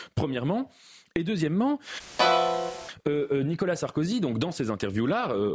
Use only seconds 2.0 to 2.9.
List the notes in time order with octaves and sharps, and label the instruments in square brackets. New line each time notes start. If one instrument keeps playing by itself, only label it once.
[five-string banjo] F3 F#4 B4 E5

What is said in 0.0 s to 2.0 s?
Premièrement, et deuxièmement,